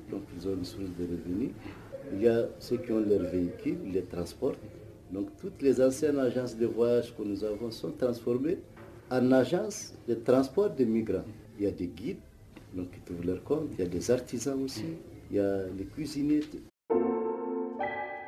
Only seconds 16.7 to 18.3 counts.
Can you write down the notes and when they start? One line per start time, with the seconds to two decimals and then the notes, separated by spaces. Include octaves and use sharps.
16.90 A#3 C4 F4 F#4 A4 A#4
17.79 D5 G5 G#5 B6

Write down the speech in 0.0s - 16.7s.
donc ils ont une source de revenus. Il y a ceux qui ont leurs véhicules, ils les transportent. Donc toutes les anciennes agences de voyage que nous avons sont transformées en agences de transport de migrants. Il y a des guides, qui trouvent leur compte, il y a des artisans aussi, il y a les cuisiniers.